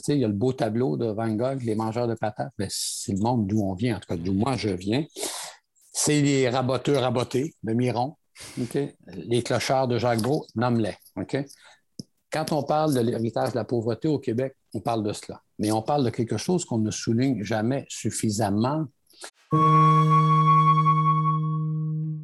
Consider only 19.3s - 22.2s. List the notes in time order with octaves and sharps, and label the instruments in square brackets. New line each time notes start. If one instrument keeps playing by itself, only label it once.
[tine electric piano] D#3 [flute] C#6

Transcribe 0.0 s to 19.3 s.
Tu sais, il y a le beau tableau de Van Gogh, les mangeurs de patates. Ben, c'est le monde d'où on vient, en tout cas d'où moi je viens. C'est les raboteux rabotés de Miron. Les clochards de Jacques Gros, nomme-les. Quand on parle de l'héritage de la pauvreté au Québec, on parle de cela. Mais on parle de quelque chose qu'on ne souligne jamais suffisamment.